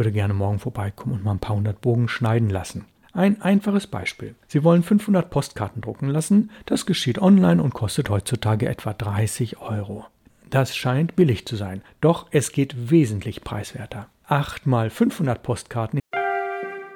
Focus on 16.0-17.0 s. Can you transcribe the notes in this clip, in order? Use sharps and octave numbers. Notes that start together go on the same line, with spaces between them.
G4 F5 G5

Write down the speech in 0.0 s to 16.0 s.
würde gerne morgen vorbeikommen und mal ein paar hundert Bogen schneiden lassen. Ein einfaches Beispiel. Sie wollen 500 Postkarten drucken lassen. Das geschieht online und kostet heutzutage etwa 30 Euro. Das scheint billig zu sein, doch es geht wesentlich preiswerter. 8 mal 500 Postkarten